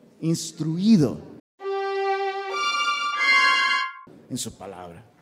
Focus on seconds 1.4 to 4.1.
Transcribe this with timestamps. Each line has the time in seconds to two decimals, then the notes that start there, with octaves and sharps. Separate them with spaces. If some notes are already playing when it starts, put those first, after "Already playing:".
1.63 G4
2.53 D6 F6
3.17 C6 C#6 F6 G6 G#6 C7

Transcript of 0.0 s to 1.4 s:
instruido